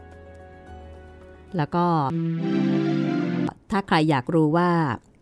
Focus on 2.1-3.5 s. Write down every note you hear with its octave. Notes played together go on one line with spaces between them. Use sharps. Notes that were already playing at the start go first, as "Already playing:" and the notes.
Already playing: E3
D3 G3 C4 E4 G5
F5
C3 F3 B3 D4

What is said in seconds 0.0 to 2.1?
แล้วก็